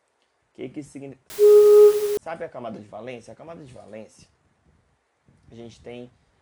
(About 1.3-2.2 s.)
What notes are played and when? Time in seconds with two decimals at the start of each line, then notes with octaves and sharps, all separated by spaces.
1.39 G#4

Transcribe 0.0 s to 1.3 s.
Que que significa?